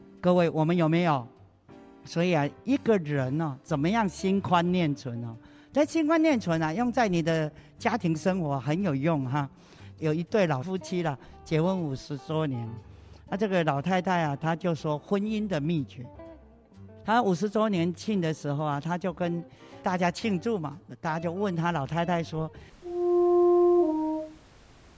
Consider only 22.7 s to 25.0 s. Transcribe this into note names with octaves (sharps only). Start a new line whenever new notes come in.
F4
D#4